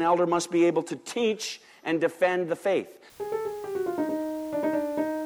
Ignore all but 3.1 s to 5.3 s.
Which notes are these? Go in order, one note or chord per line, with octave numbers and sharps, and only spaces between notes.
G#4
A4
G#4
G4
F#4
F4
D#4
D#4
D4
D#4
D4
D#4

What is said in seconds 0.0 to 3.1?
elder must be able to teach and defend the faith.